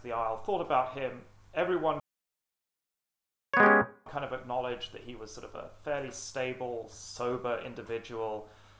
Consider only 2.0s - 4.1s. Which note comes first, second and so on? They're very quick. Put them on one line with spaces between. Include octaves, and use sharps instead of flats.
C#5 B3 G#3 G4 C#4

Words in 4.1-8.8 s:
kind of acknowledged that he was sort of a fairly stable, sober individual